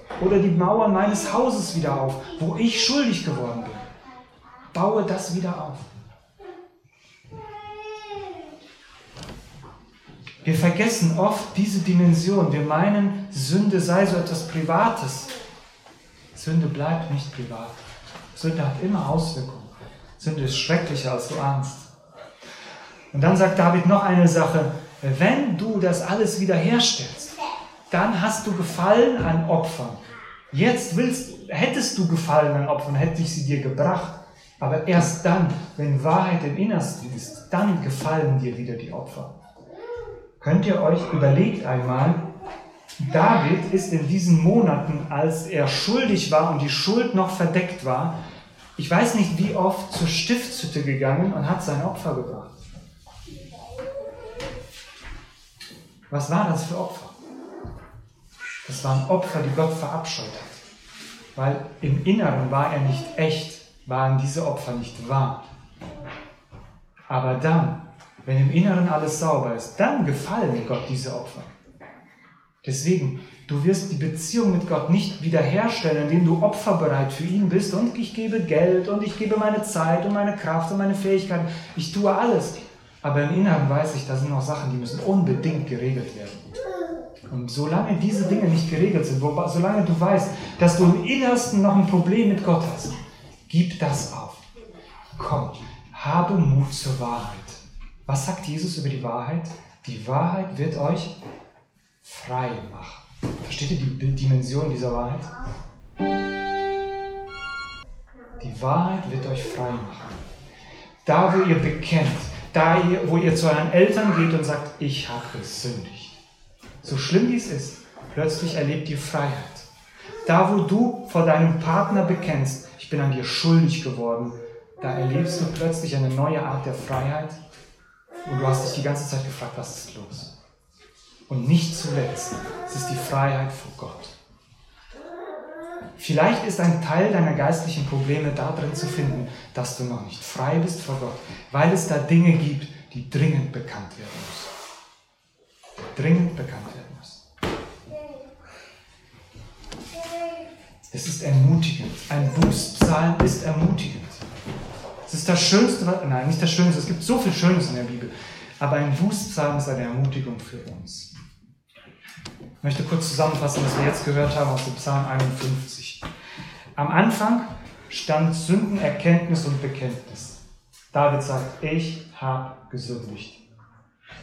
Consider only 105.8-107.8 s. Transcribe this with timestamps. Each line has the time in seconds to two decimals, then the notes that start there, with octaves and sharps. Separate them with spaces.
106.00 G3 D4 G4
107.30 C#6 F6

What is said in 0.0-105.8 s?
oder die Mauern meines Hauses wieder auf, wo ich schuldig geworden bin. Baue das wieder auf. Wir vergessen oft diese Dimension. Wir meinen, Sünde sei so etwas Privates. Sünde bleibt nicht privat. Sünde hat immer Auswirkungen. Sünde ist schrecklicher, als du ahnst. Und dann sagt David noch eine Sache. Wenn du das alles wiederherstellst, dann hast du Gefallen an Opfern. Jetzt willst, hättest du Gefallen an Opfern, hätte ich sie dir gebracht. Aber erst dann, wenn Wahrheit im Innersten ist, dann gefallen dir wieder die Opfer. Könnt ihr euch überlegt einmal, David ist in diesen Monaten, als er schuldig war und die Schuld noch verdeckt war, ich weiß nicht wie oft zur Stiftshütte gegangen und hat sein Opfer gebracht. Was war das für Opfer? Das waren Opfer, die Gott verabscheut hat. Weil im Inneren war er nicht echt, waren diese Opfer nicht wahr. Aber dann, wenn im Inneren alles sauber ist, dann gefallen Gott diese Opfer. Deswegen, du wirst die Beziehung mit Gott nicht wiederherstellen, indem du opferbereit für ihn bist und ich gebe Geld und ich gebe meine Zeit und meine Kraft und meine Fähigkeiten. Ich tue alles. Aber im Inneren weiß ich, da sind noch Sachen, die müssen unbedingt geregelt werden. Und solange diese Dinge nicht geregelt sind, solange du weißt, dass du im Innersten noch ein Problem mit Gott hast, gib das auf. Komm, habe Mut zur Wahrheit. Was sagt Jesus über die Wahrheit? Die Wahrheit wird euch frei machen. Versteht ihr die Dimension dieser Wahrheit?